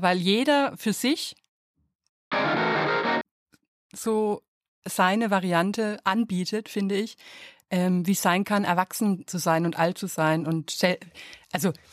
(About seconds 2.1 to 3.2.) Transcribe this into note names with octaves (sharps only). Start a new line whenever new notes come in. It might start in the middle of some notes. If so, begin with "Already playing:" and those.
G#3 C4 D#4 G#4 D5
D3 D#3 F4
E3 A3 F#4 A#4
D#3 E3 F#3 F4 G4
G#4 A#4 C5
A#3 C#4 D#4 E4 F#4